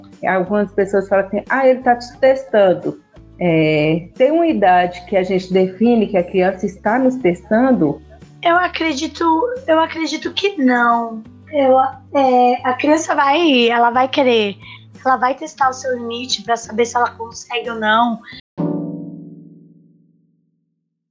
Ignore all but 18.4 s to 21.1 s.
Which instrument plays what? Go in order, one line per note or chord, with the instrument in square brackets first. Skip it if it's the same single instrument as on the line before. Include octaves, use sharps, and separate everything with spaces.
[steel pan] E3 F#3 A3 A#3 C#4 D4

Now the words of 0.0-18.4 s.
Algumas pessoas falam assim, ah, ele tá te testando. É, tem uma idade que a gente define que a criança está nos testando? Eu acredito, eu acredito que não. Eu, é, a criança vai, ela vai querer, ela vai testar o seu limite para saber se ela consegue ou não.